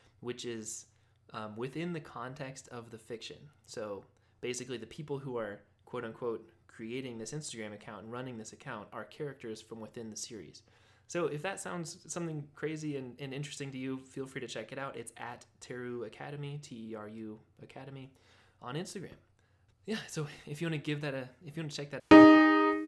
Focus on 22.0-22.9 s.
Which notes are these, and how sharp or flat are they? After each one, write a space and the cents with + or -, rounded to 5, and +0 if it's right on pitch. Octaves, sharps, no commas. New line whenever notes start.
D#4 +0 G#4 -40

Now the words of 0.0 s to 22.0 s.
which is um, within the context of the fiction. So basically, the people who are quote unquote creating this Instagram account and running this account are characters from within the series. So if that sounds something crazy and, and interesting to you, feel free to check it out. It's at Teru Academy, T E R U Academy, on Instagram. Yeah, so if you want to give that a, if you want to check that